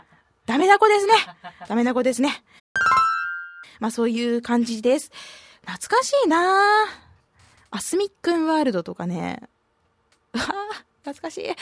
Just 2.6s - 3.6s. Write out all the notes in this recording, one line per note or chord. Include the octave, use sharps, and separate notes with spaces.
G6
F6
E6
C6
E6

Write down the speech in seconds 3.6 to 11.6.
まあそういう感じです。懐かしいなアスミックンワールドとかね。あ懐かしい。